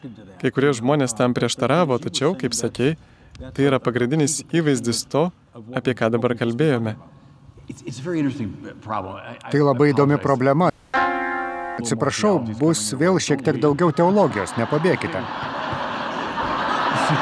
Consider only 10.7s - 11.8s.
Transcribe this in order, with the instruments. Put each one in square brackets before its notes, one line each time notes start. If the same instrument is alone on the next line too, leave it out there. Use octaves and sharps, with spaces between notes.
[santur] C4 C#4 F4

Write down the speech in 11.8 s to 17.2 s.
Atsiprašau, bus vėl šiek tiek daugiau teologijos, nepabėkite.